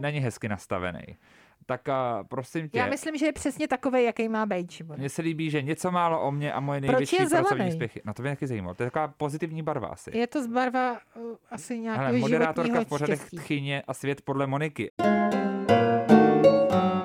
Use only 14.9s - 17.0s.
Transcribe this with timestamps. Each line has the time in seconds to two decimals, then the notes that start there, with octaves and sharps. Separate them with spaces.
14.99 G#3 F4
15.32 G3 C4
15.69 A#2 B4 C#5 F5
16.09 D#3 A3 D4 F4 F#4
16.44 C#5
16.70 G2 F#3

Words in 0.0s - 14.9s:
Není hezky nastavený tak a prosím tě. Já myslím, že je přesně takový, jaký má být. Mně se líbí, že něco málo o mě a moje největší pracovní úspěchy. No to mě taky zajímalo. To je taková pozitivní barva asi. Je to z barva uh, asi nějakého moderátorka v pořadech Tchyně a svět podle Moniky,